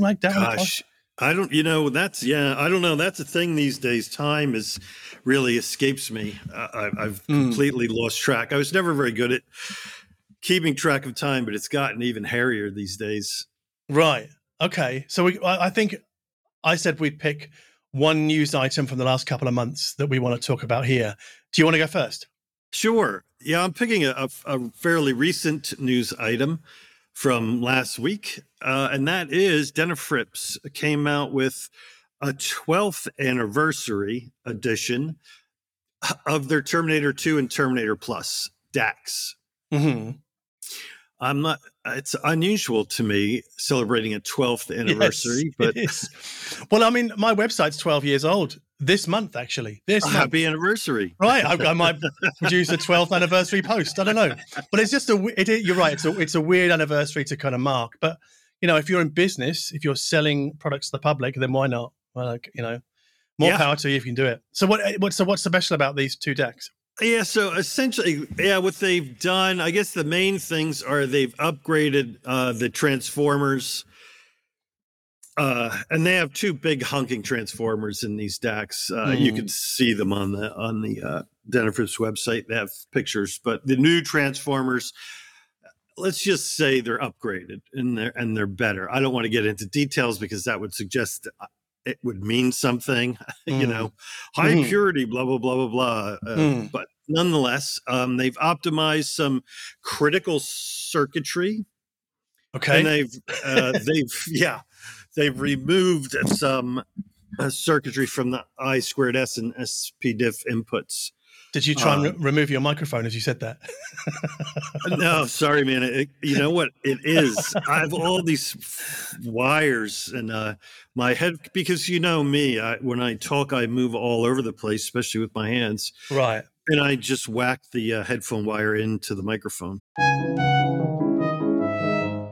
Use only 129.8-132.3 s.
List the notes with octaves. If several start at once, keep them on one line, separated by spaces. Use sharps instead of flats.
C#2 G#5
C#3 E3
C#2 F#5
C#3 E3
D#3
G#3 C#4 E4
D#3 D#5
G#3 C#4 E4
G#2 E5
D#3 G#3 D#4
G#2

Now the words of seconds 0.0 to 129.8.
like that gosh I don't, you know, that's, yeah, I don't know. That's a thing these days. Time is really escapes me. I, have mm. completely lost track. I was never very good at keeping track of time, but it's gotten even hairier these days. Right. Okay. So we, I think I said we'd pick one news item from the last couple of months that we want to talk about here. Do you want to go first? Sure. Yeah, I'm picking a, a, a fairly recent news item from last week, uh, and that is Denafrips came out with a 12th anniversary edition of their Terminator 2 and Terminator Plus DACs. Mm-hmm. I'm not. It's unusual to me celebrating a 12th anniversary, yes, but well, I mean, my website's 12 years old this month. Actually, this month. happy anniversary. Right, I, I might produce a 12th anniversary post. I don't know, but it's just a. It, you're right. It's a. It's a weird anniversary to kind of mark, but you know, if you're in business, if you're selling products to the public, then why not? Well, like, you know, more yeah. power to you if you can do it. So what? What's so what's special about these two DACs Yeah, so essentially, yeah, what they've done, I guess the main things are they've upgraded uh, the transformers, uh, and they have two big honking transformers in these DACs. Uh, mm. You hmm. can see them on the on the uh, website. They have pictures, but the new transformers, let's just say they're upgraded and they're and they're better. I don't want to get into details because that would suggest it would mean something, mm. you know, high mm. purity, blah, blah, blah, blah, blah. Uh, mm. But nonetheless, um, they've optimized some critical circuitry. Okay. And they've, uh, they've, yeah, they've removed some uh, circuitry from the I squared S and SP SPDIF inputs. Did you try and re- um, remove your microphone as you said that? no, sorry, man. It, you know what it is? I have all these wires and uh, my head because you know me. I, when I talk, I move all over the place, especially with my hands. Right. And I just whacked the uh, headphone wire into the microphone.